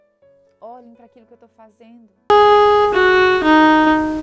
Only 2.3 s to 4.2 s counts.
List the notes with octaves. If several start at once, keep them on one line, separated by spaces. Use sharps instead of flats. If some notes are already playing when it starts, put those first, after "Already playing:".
Already playing: G#4
F#4
D#4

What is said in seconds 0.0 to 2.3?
Olhem para aquilo que eu estou fazendo.